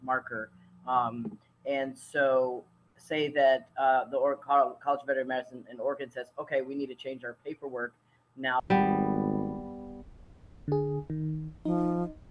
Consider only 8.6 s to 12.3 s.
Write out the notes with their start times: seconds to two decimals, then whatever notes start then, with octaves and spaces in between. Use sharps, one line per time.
8.70 G#1 G3 B3
10.68 D3 G#4
11.10 D#3
11.65 F3 D#4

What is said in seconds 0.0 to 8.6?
marker, um, and so say that uh, the or- College of Veterinary Medicine in Oregon says, okay, we need to change our paperwork now